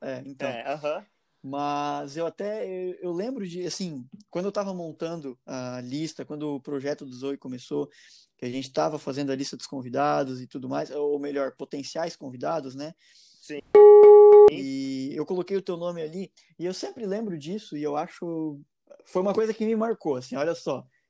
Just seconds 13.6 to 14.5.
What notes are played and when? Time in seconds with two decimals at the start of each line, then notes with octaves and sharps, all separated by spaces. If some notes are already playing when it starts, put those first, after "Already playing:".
13.75 G#4
14.03 G#4
14.32 G#4